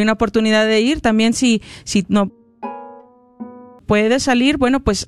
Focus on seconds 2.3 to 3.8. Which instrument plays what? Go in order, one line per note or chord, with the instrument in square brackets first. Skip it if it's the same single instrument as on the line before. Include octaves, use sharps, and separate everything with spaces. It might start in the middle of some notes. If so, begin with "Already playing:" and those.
Already playing: [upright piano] A#3
[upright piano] B3 [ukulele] A#4 C#5 G#5 B5
[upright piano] B3